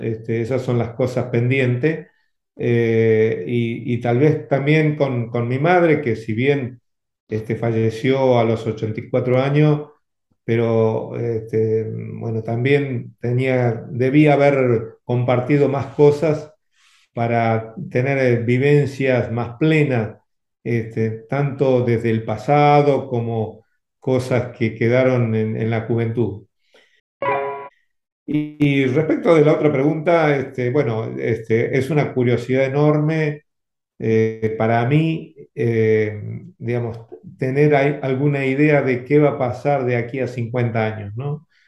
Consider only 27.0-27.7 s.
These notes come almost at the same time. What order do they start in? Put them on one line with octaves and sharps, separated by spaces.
C#5 B5 G#4 G5 F5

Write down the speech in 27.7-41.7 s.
Y, respecto de la otra pregunta, este, bueno, es una curiosidad enorme eh, para mí, eh, digamos, tener alguna idea de qué va a pasar de aquí a 50 años, ¿no?